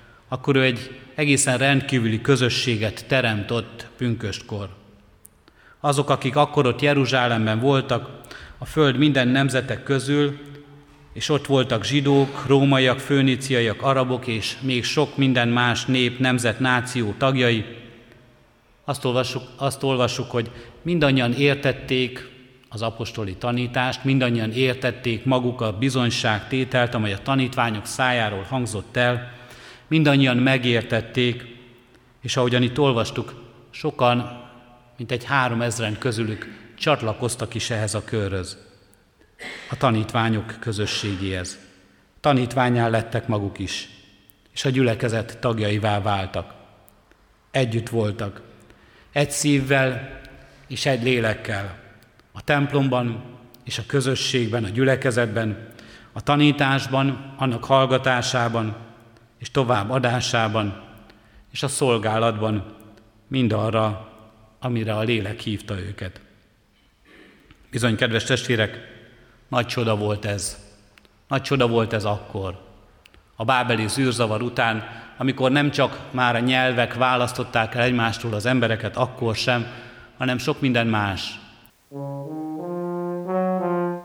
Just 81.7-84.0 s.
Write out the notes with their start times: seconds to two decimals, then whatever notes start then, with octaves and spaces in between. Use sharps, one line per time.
81.92 C#3
82.26 D#3
82.59 F3
83.26 F#3
83.60 F3